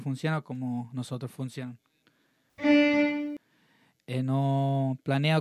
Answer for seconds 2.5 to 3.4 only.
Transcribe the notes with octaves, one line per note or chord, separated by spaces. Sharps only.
D4